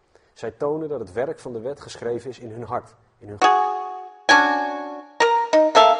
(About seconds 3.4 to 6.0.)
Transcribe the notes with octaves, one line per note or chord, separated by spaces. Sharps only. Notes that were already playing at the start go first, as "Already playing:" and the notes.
F#4 G#4
C#4 D4 F#4 G#5
A#4 A#5
D#4
A#3 A4 E5 F5